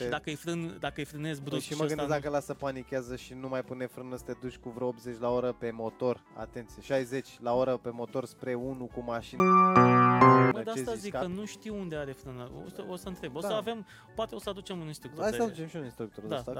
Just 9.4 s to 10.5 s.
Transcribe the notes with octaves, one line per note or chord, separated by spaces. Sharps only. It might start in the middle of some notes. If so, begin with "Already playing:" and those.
Already playing: F#3 D6
B2 D6
C3 C6